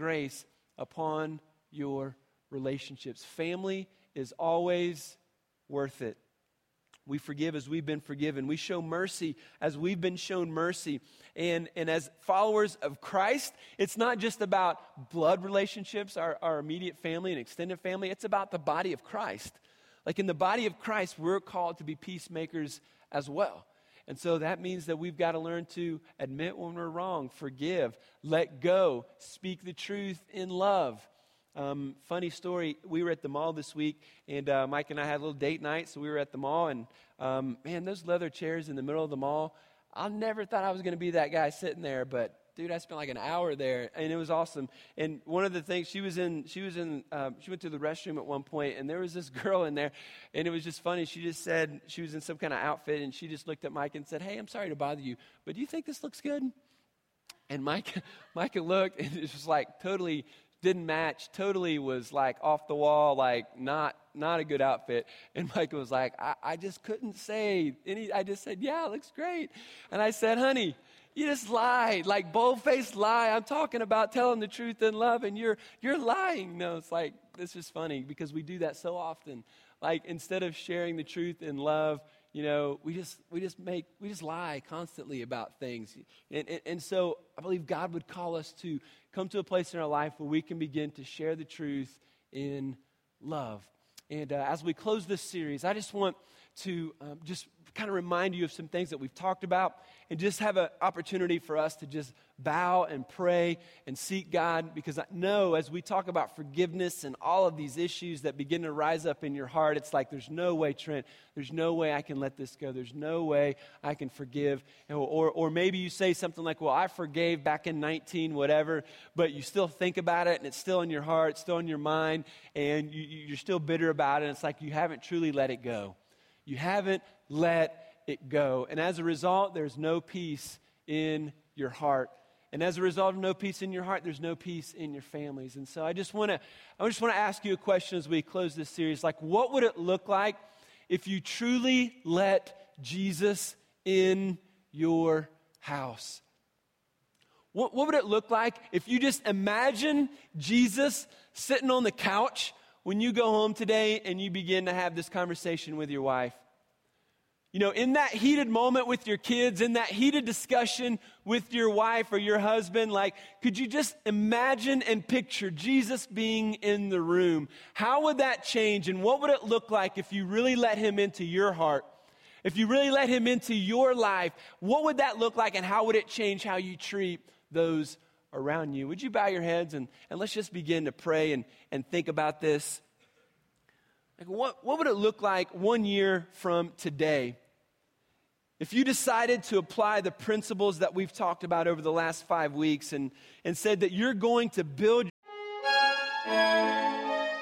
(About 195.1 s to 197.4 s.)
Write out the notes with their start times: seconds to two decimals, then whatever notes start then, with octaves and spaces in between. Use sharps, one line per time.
195.27 G#4
195.64 C#5 G#5 F6 G#6
195.94 A5
196.27 A3 E4 G#6
196.63 C#4 A5
197.05 D#5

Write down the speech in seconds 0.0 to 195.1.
grace upon your relationships. Family is always worth it. We forgive as we've been forgiven. We show mercy as we've been shown mercy. And, and as followers of Christ, it's not just about blood relationships, our, our immediate family and extended family, it's about the body of Christ. Like in the body of Christ, we're called to be peacemakers as well. And so that means that we've got to learn to admit when we're wrong, forgive, let go, speak the truth in love. Um, funny story. We were at the mall this week, and uh, Mike and I had a little date night. So we were at the mall, and um, man, those leather chairs in the middle of the mall. I never thought I was going to be that guy sitting there, but dude, I spent like an hour there, and it was awesome. And one of the things she was in, she was in, um, she went to the restroom at one point, and there was this girl in there, and it was just funny. She just said she was in some kind of outfit, and she just looked at Mike and said, "Hey, I'm sorry to bother you, but do you think this looks good?" And Mike, Mike looked, and it was just like totally didn't match, totally was like off the wall, like not not a good outfit. And Michael was like, I, I just couldn't say any I just said, Yeah, looks great. And I said, honey, you just lied, like bold-faced lie. I'm talking about telling the truth in love, and you're you're lying. No, it's like this is funny because we do that so often. Like instead of sharing the truth in love, you know, we just, we just make, we just lie constantly about things. And, and, and, so I believe God would call us to come to a place in our life where we can begin to share the truth in love. And uh, as we close this series, I just want to um, just kind of remind you of some things that we've talked about and just have an opportunity for us to just bow and pray and seek God because I know as we talk about forgiveness and all of these issues that begin to rise up in your heart, it's like there's no way, Trent, there's no way I can let this go. There's no way I can forgive. Or, or maybe you say something like, well, I forgave back in 19, whatever, but you still think about it and it's still in your heart, it's still in your mind, and you, you're still bitter about it. And it's like you haven't truly let it go. You haven't let it go. And as a result, there's no peace in your heart. And as a result of no peace in your heart, there's no peace in your families. And so I just want to I just want to ask you a question as we close this series. Like what would it look like if you truly let Jesus in your house? What, what would it look like if you just imagine Jesus sitting on the couch when you go home today and you begin to have this conversation with your wife? You know, in that heated moment with your kids, in that heated discussion with your wife or your husband, like, could you just imagine and picture Jesus being in the room? How would that change? And what would it look like if you really let him into your heart? If you really let him into your life, what would that look like and how would it change how you treat those around you? Would you bow your heads and, and let's just begin to pray and, and think about this? Like what, what would it look like one year from today? If you decided to apply the principles that we've talked about over the last five weeks and, and said that you're going to build